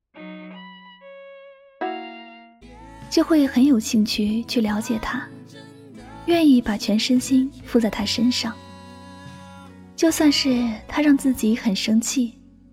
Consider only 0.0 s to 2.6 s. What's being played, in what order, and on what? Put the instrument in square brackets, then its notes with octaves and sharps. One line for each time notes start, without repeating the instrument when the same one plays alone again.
[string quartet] F#3 D#4
B5
C#5
[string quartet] A#3 F5 A#5 [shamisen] E4 F#4